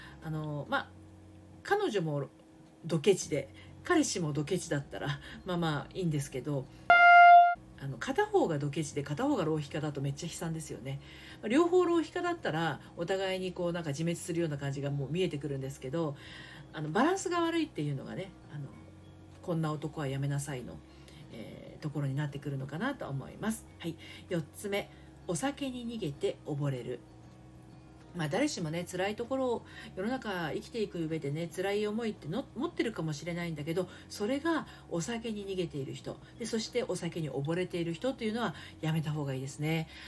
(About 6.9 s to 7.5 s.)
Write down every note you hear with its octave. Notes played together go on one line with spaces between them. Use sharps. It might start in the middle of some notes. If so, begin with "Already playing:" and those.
Already playing: F5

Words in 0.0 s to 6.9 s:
あのまあ彼女もドケチで彼氏もドケチだったらまあまあいいんですけど